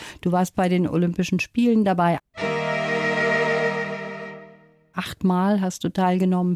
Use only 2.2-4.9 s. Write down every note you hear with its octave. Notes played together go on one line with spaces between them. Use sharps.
D#3 G3 A#3 A#4 D#5 E5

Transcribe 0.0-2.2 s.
Du warst bei den Olympischen Spielen dabei.